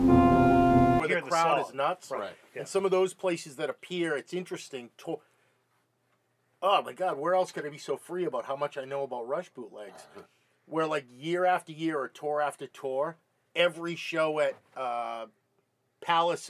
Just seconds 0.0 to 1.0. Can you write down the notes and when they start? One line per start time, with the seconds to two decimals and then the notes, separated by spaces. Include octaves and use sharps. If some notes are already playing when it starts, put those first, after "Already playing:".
Already playing: F2
0.08 E1 F4
0.30 C3
0.50 C3
0.71 E1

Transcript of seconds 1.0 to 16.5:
where hear the the crowd song. is nuts. Right. Yeah. And some of those places that appear, it's interesting. To... Oh my God, where else could I be so free about how much I know about Rush bootlegs? Where like year after year or tour after tour, every show at uh, Palace